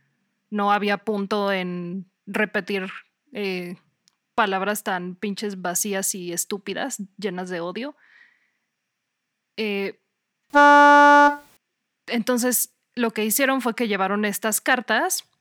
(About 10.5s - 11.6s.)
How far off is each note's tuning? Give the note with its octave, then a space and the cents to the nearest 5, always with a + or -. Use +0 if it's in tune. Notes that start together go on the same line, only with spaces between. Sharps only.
D4 -25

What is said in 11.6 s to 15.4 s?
entonces, lo que hicieron fue que llevaron estas cartas